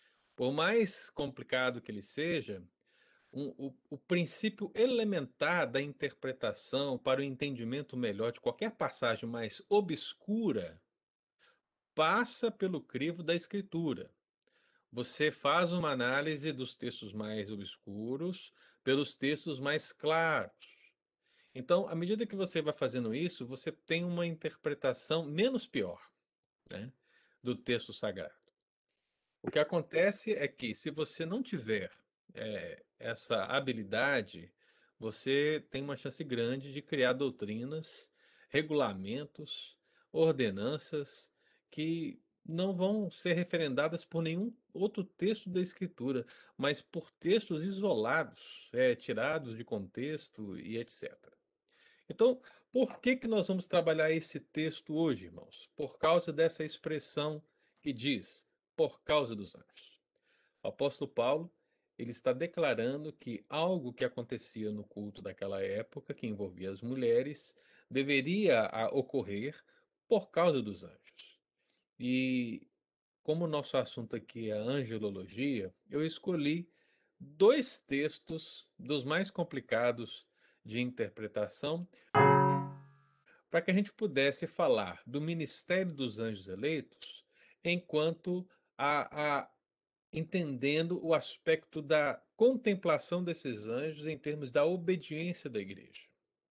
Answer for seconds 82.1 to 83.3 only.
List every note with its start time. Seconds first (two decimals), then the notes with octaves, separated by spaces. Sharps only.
82.15 C#3 F#3 G#4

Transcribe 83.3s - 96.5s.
para que a gente pudesse falar do ministério dos anjos eleitos enquanto a, a entendendo o aspecto da contemplação desses anjos em termos da obediência da igreja.